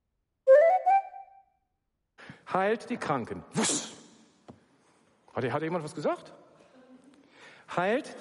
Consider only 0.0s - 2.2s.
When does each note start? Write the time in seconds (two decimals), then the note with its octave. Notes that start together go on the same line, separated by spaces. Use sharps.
0.47 C5
0.55 D5
0.61 E5
0.70 F#5
0.86 F#5
0.90 G5